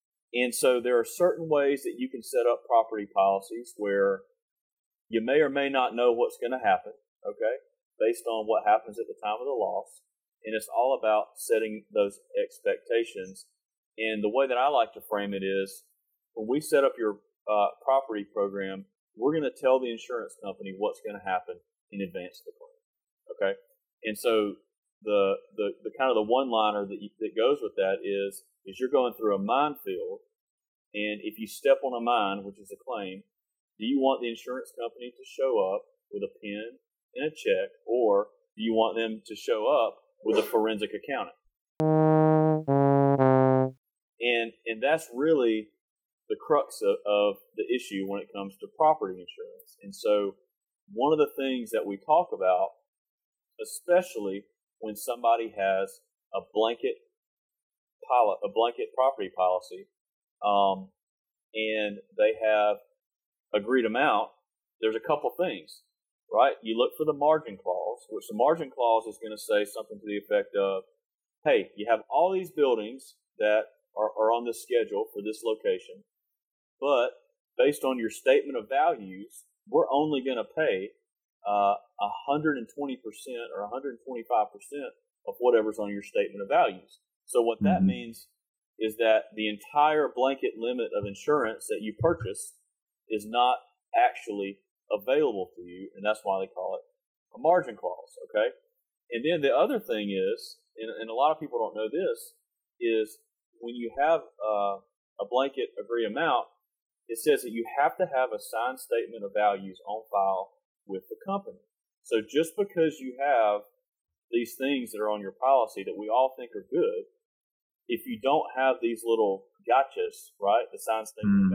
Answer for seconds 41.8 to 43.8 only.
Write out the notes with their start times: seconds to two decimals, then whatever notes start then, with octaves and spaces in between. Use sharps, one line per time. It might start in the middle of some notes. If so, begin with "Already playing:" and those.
Already playing: D#3
42.68 C#3
43.18 C3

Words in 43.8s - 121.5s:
And, and that's really the crux of, of the issue when it comes to property insurance. And so one of the things that we talk about, especially when somebody has a blanket pilot, a blanket property policy, um, and they have agreed amount, there's a couple things, right? You look for the margin clause, which the margin clause is going to say something to the effect of, hey, you have all these buildings that are, are on this schedule for this location, but based on your statement of values, we're only going to pay uh, 120% or 125% of whatever's on your statement of values. So what that mm-hmm. means is that the entire blanket limit of insurance that you purchase is not actually available to you, and that's why they call it a margin clause. Okay, and then the other thing is, and, and a lot of people don't know this, is when you have uh, a blanket agree amount, it says that you have to have a signed statement of values on file with the company. So just because you have these things that are on your policy that we all think are good, if you don't have these little gotchas, right, the signed statement mm-hmm.